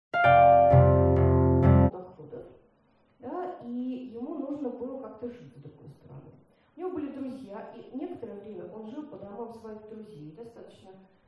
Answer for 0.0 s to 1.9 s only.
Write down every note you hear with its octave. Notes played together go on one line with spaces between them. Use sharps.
F5
F1 D5 G5
F2 C3 G3
F1
F2 C3 G3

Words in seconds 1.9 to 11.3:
доходов, да, и ему нужно было как-то жить с другой стороны. У него были друзья, и некоторое время он жил по домам своих друзей, достаточно